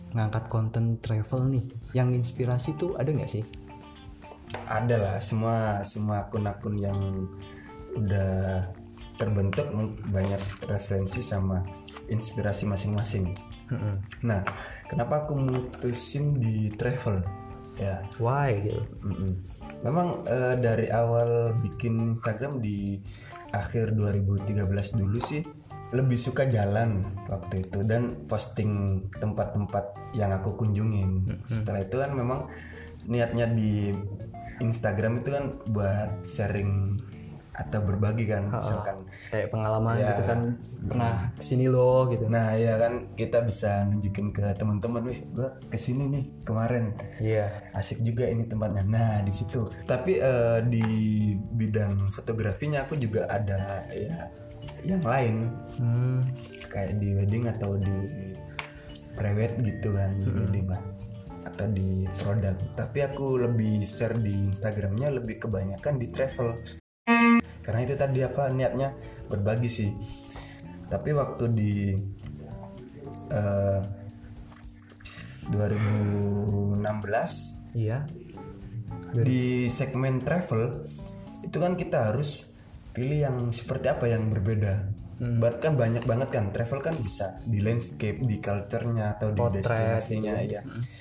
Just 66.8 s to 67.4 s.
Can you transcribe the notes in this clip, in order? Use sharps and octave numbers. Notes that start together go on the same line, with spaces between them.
A#3